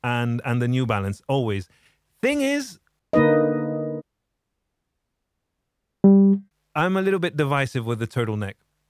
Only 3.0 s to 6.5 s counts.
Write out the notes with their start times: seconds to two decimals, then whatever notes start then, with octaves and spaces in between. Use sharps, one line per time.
3.13 D3 A#3 D#4 B4 D#5
6.04 G3